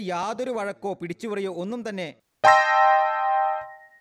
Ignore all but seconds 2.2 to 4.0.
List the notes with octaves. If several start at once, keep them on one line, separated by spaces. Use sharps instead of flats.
D#5 G5 A5 C6 E6 A#6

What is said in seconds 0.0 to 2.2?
യാതൊരു വഴക്കോ പിടിച്ചുപറിയോ ഒന്നും തന്നെ